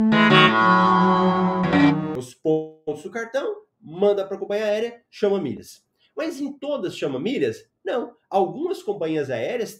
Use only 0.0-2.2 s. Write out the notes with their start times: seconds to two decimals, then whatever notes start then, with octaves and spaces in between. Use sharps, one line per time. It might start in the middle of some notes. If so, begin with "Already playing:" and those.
Already playing: A3
0.12 E3 G#3
0.30 D#3 F#3
0.48 A2
0.66 F#3
1.63 E2
1.72 F#2 D#3